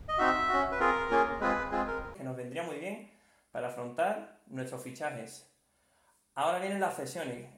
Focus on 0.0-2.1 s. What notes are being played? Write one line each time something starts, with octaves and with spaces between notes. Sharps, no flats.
D#5
C4 D#4 F#4 E5
C#4 F#4
B4
C4 F4 G#4 A#4
A#3 C#4 F4 G#4
G#3 C4 F4 G#4 B4
G#3 C4 F4 G#4
A#4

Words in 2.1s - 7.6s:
que nos vendría muy bien para afrontar nuestros fichajes. Ahora vienen las cesiones.